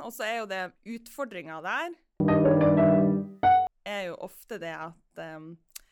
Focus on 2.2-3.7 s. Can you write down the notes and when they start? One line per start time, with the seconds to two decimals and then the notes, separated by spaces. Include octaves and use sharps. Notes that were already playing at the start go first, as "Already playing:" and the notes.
Already playing: G2 D#3 G3
2.28 D#5
2.45 C#5
2.61 D5
2.77 E5
3.43 F#5